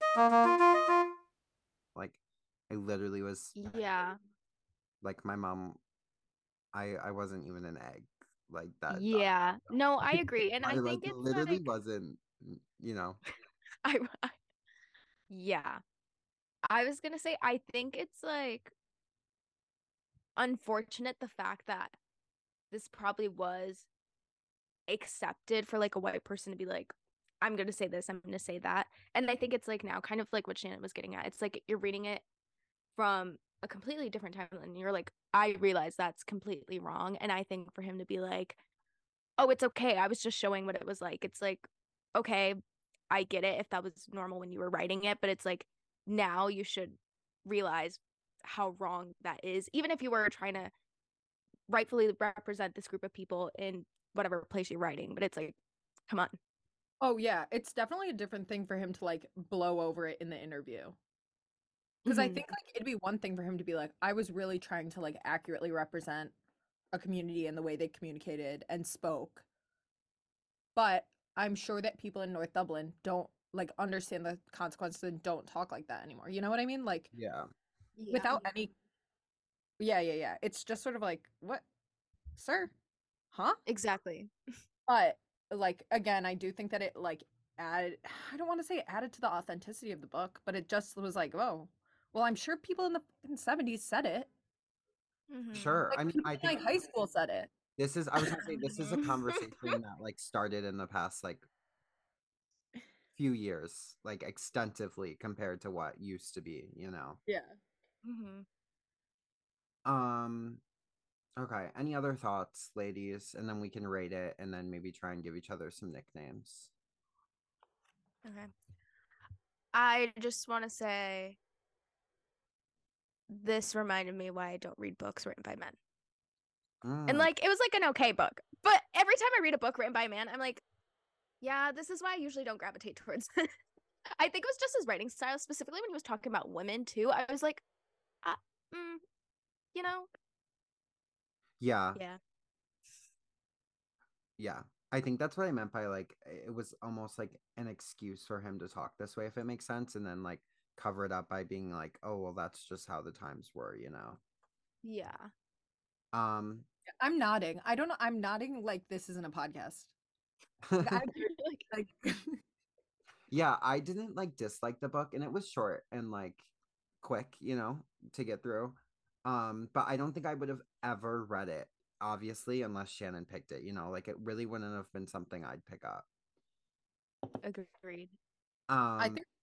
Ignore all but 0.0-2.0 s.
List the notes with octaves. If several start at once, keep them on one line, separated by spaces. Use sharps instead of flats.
D#5
A#3
A#3
F4
F4
D#5
F4